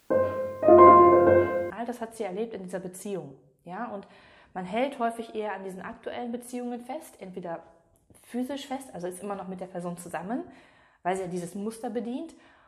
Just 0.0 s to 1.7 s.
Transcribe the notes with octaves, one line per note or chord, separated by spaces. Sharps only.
C5
D#5
F4 F5
C5 C6
F4 F5
C5
C5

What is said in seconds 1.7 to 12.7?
all das hat sie erlebt in dieser Beziehung. Ja, und man hält häufig eher an diesen aktuellen Beziehungen fest, entweder physisch fest, also ist immer noch mit der Person zusammen, weil sie ja dieses Muster bedient,